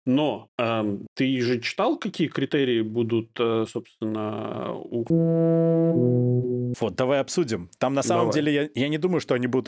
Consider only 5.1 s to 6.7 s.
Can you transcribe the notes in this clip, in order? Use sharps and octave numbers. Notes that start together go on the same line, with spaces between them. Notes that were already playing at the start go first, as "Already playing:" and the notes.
Already playing: E3
B2
B2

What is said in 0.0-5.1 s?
Но э, ты же читал, какие критерии будут, э, собственно, у...